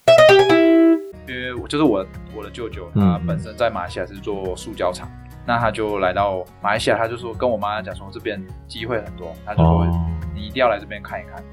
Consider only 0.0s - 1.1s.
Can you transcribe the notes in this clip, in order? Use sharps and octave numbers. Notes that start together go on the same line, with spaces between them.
E5
D#5
G4
G#5
E4